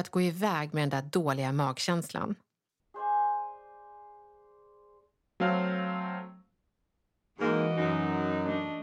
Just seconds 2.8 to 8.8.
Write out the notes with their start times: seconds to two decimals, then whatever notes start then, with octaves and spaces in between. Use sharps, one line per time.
2.94 G#4 C5 D5 G#5
5.40 F#3 A3 C4 F5
7.40 G#2 E3 A#3 F#4 D#5
7.77 F#2 D#4
8.45 A3 D4 D#5